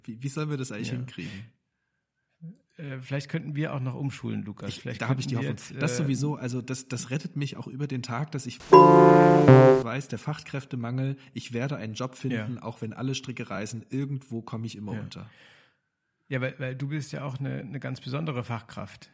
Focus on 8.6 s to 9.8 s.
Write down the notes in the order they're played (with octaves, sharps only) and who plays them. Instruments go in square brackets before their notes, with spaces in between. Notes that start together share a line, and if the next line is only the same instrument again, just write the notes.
[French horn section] D3 [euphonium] F3 [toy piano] F#4 B5
[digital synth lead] C3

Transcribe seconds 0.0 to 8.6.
Wie, wie sollen wir das eigentlich hinkriegen? Äh, vielleicht könnten wir auch noch umschulen, Lukas. Vielleicht da habe ich die Hoffnung. jetzt, das äh, sowieso, also das, das rettet mich auch über den Tag, dass ich